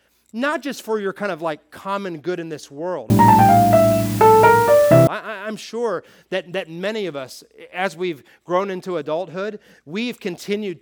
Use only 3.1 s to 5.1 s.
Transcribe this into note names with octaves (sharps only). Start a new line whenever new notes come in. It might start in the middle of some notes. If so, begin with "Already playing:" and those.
Already playing: A#1 A2 G3
A#5
A5
G5
F5
E5
A4
A#4
D5
C3 E3 E5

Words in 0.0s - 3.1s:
Not just for your kind of like common good in this world.